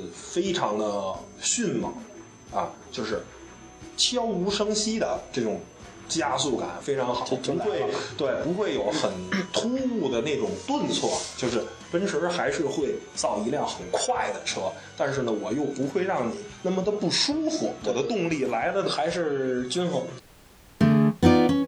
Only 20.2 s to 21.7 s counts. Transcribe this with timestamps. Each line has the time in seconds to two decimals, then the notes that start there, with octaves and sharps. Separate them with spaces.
20.80 D3 A3 G#4
21.23 B3 D#4 F4 D5
21.49 C#4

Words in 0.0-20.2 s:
非常的迅猛啊，就是悄无声息的这种加速感非常好，不会对不会有很突兀的那种顿挫，就是奔驰还是会造一辆很快的车，但是呢，我又不会让你那么的不舒服，我的动力来的还是均衡，